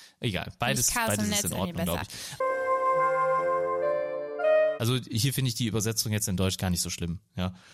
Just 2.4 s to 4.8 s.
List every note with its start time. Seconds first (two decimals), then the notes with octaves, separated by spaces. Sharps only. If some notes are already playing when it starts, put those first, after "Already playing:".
Already playing: G2 C5
2.48 C2
2.93 D#3
3.37 F2
3.82 D3 D5
4.27 D3
4.37 F5
4.42 D#5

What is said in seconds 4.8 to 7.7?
Also hier finde ich die Übersetzung jetzt in Deutsch gar nicht so schlimm, ja.